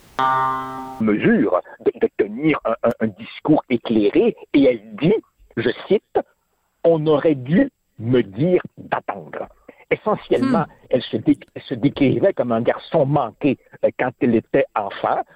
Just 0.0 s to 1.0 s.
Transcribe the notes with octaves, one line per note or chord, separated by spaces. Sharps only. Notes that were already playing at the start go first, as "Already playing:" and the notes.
C3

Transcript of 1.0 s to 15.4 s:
mesure de, tenir un, discours éclairé et elle dit, je cite, on aurait dû me dire d'attendre. Essentiellement, hmm. elle, se se décrivait comme un garçon manqué euh, quand elle était enfant.